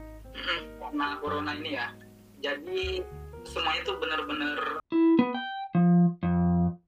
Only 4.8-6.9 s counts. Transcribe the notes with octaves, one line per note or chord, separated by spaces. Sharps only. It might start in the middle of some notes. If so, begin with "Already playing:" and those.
E4
B3
G5
F3
F2